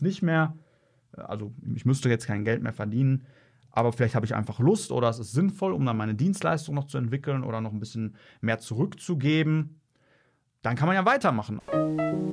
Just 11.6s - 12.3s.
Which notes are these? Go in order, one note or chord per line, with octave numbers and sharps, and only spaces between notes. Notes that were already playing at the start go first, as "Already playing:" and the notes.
C#5
D#3 D#5
E5
F#3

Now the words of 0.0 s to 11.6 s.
nicht mehr. Also ich müsste jetzt kein Geld mehr verdienen, aber vielleicht habe ich einfach Lust oder es ist sinnvoll, um dann meine Dienstleistung noch zu entwickeln oder noch ein bisschen mehr zurückzugeben. Dann kann man ja weitermachen.